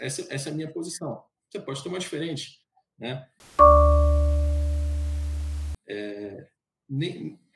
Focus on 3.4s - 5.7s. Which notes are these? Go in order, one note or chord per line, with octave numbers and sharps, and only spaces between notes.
D2 D5 C#6 D6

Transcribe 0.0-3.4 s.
Essa, essa é a minha posição. Você pode uma diferente. Né?